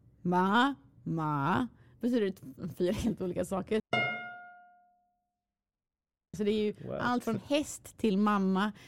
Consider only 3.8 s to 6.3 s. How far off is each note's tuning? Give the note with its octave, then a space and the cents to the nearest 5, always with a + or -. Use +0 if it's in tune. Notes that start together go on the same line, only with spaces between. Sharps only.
F5 +35